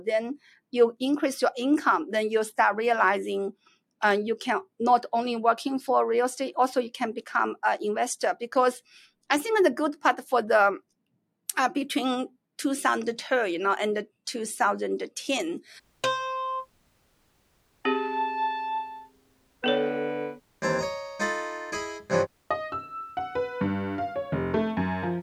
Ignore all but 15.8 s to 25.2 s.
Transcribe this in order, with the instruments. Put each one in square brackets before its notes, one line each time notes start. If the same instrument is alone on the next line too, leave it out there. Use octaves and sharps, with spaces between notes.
[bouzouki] C5
[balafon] C4 G4 G#4 [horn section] A5
[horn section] D3 B4 [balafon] B3 A4 C#5
[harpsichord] D#2 E3 C4 A5 A#5
C#5 D#5 A#5
D#4 F4 A4 D#5 A5 B5
E4 G#4 D#5 G#5 B5
G2 C3 E3 F3 C#4
[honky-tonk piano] D#5
E6
F#5
B4
G2
F5
C#5
F1
A3
F#2
F3